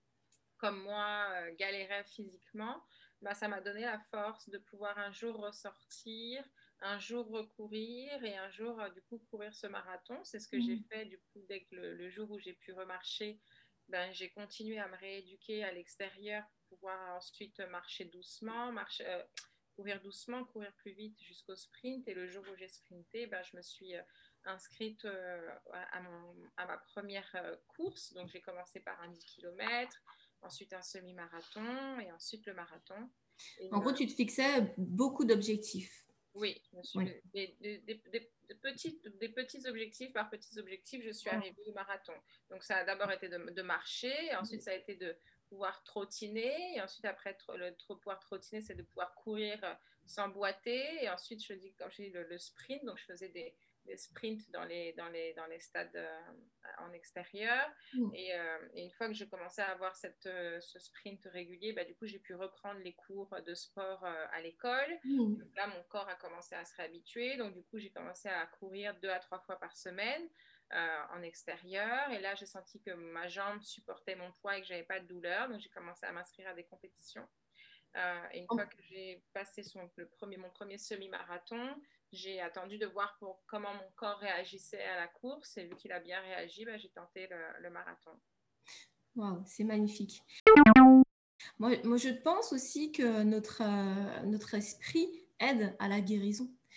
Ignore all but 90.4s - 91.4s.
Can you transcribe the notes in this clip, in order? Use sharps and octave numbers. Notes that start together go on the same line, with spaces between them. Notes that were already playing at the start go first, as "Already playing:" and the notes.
A4
D4
A3
C4